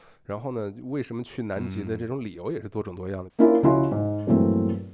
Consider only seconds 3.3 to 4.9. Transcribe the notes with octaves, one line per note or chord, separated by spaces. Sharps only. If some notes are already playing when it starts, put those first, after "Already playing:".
A#3 C#4 D4 E4 F4 A#4
C#2 F3 C#4 E4 F#4 C6
G#2
G2 A#2 E3 F#3 A3 C4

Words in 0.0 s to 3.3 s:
然后呢？为什么去南极的这种理由也是多种多样的。